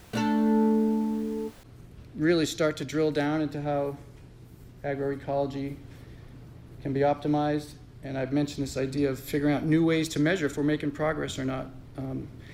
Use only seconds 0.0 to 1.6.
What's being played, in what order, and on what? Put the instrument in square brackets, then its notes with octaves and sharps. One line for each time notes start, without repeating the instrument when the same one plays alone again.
[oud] A3 D4 A4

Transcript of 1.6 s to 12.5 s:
really start to drill down into how agroecology can be optimized and I've mentioned this idea of figuring out new ways to measure if we're making progress or not. Um,